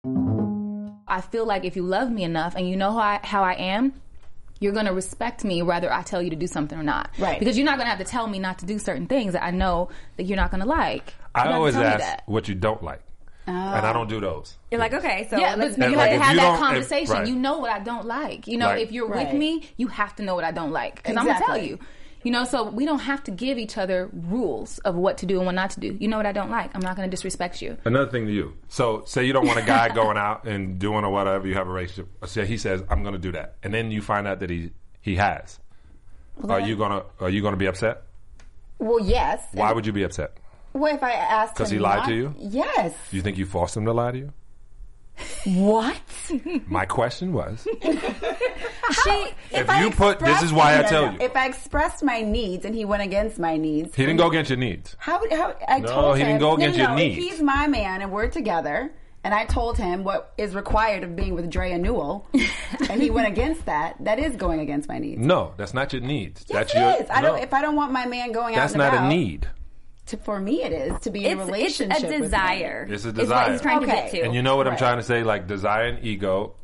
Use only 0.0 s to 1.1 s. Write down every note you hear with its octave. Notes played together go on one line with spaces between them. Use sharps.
C3
F2
A2
G#3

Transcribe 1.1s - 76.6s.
I feel like if you love me enough and you know how I, how I am. You're going to respect me whether I tell you to do something or not. Right. Because you're not going to have to tell me not to do certain things that I know that you're not going to like. I don't always tell ask that. what you don't like, and I don't do those. You're like, okay, so Yeah, let's but you like, have to have you that don't- if- conversation. right. You know what I don't like. You know, Right. if you're Right. with me, you have to know what I don't like because I'm gonna tell you. You know, so we don't have to give each other rules of what to do and what not to do. You know what I don't like. I'm not going to disrespect you. Another thing to you. So, say you don't want a guy going out and doing or whatever. You have a relationship. Say he says, "I'm going to do that," and then you find out that he he has. Are you gonna Are you gonna be upset? Well, yes. Why would you be upset? Well, if I asked 'Cause him he lied not- to you? Yes. Do you think you forced him to lie to you? What? My question was, She, If you put- this is why I tell you. If I expressed my needs and he went against my needs, he didn't go against your needs. How? how I No, told he him, didn't go against no, your no, needs. He's my man and we're together, and I told him what is required of being with Drea Newell, and he went against that, that is going against my needs. No, that's not your needs. Yes, that's it your. is. I no. don't. If I don't want my man going that's out, and not about, a need. To, for me, it is to be in it's, a it's relationship. a with me. desire. It's a Is desire. what he's trying to Okay. get to. And you know what I'm trying to say? Like desire and ego.